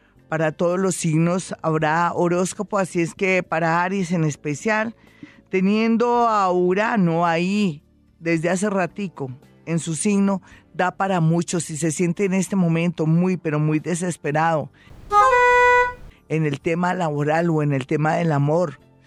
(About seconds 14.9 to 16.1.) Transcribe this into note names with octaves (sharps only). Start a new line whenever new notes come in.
G#4
C5
B4